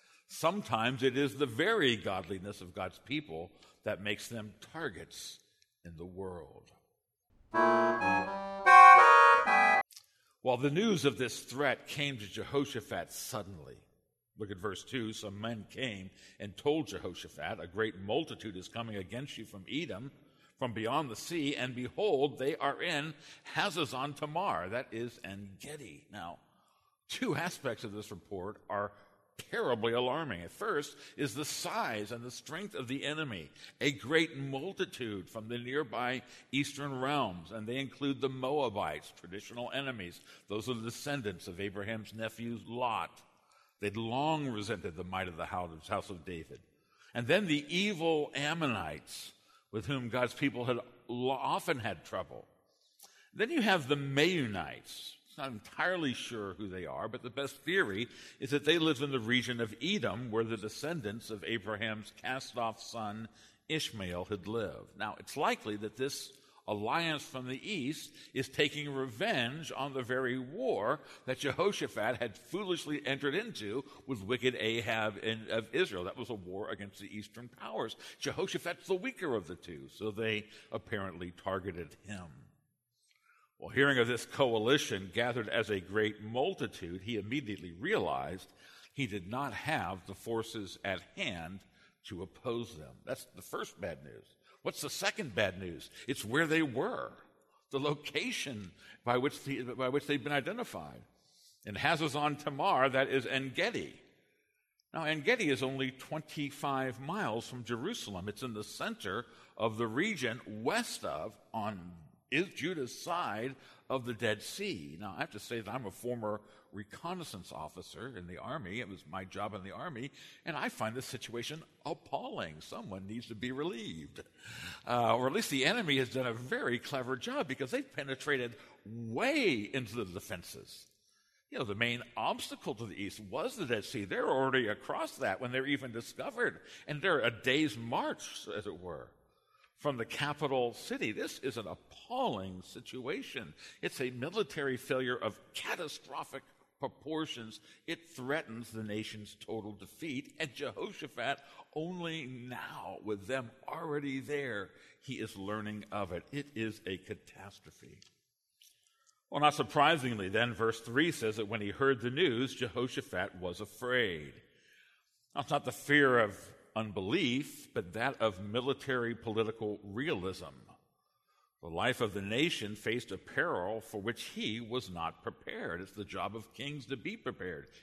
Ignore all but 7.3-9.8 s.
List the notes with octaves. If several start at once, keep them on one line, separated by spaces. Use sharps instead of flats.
A#2 A3 E4
G2 F#3 G#5
G3
F#4 C5 F#5 G5
A#4 B4 C#5 D#5
G3 A3 B3 E5 G5 G#5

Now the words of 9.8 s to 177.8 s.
While the news of this threat came to Jehoshaphat suddenly. Look at verse 2. Some men came and told Jehoshaphat, A great multitude is coming against you from Edom, from beyond the sea, and behold, they are in Hazazon Tamar, that is En Gedi. Now, two aspects of this report are terribly alarming. At first is the size and the strength of the enemy, a great multitude from the nearby eastern realms, and they include the Moabites, traditional enemies. Those are the descendants of Abraham's nephew Lot. They'd long resented the might of the house of David. And then the evil Ammonites, with whom God's people had often had trouble. Then you have the Maonites, not entirely sure who they are, but the best theory is that they live in the region of Edom, where the descendants of Abraham's cast off son Ishmael had lived. Now, it's likely that this alliance from the east is taking revenge on the very war that Jehoshaphat had foolishly entered into with wicked Ahab in, of Israel. That was a war against the eastern powers. Jehoshaphat's the weaker of the two, so they apparently targeted him. Well, hearing of this coalition gathered as a great multitude, he immediately realized he did not have the forces at hand to oppose them. That's the first bad news. What's the second bad news? It's where they were, the location by which, the, by which they've been identified. In Hazazon Tamar, that is En Gedi. Now, En Gedi is only 25 miles from Jerusalem. It's in the center of the region west of, on is Judah's side of the Dead Sea. Now, I have to say that I'm a former reconnaissance officer in the Army. It was my job in the Army, and I find this situation appalling. Someone needs to be relieved. Uh, or at least the enemy has done a very clever job because they've penetrated way into the defenses. You know, the main obstacle to the east was the Dead Sea. They're already across that when they're even discovered, and they're a day's march, as it were from the capital city. This is an appalling situation. It's a military failure of catastrophic proportions. It threatens the nation's total defeat. And Jehoshaphat, only now, with them already there, he is learning of it. It is a catastrophe. Well, not surprisingly, then, verse 3 says that when he heard the news, Jehoshaphat was afraid. It's not the fear of unbelief, but that of military political realism. The life of the nation faced a peril for which he was not prepared. It's the job of kings to be prepared.